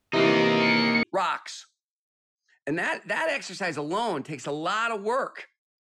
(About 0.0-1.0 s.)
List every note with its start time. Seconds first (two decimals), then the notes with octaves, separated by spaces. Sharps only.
0.13 C3 E3 A#3 D#4
0.62 C#7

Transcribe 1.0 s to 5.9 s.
rocks. And that that exercise alone takes a lot of work.